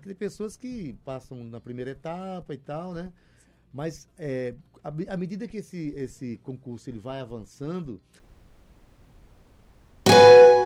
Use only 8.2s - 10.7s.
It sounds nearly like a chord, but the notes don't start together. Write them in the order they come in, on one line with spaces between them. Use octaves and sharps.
F#4 G#5 B4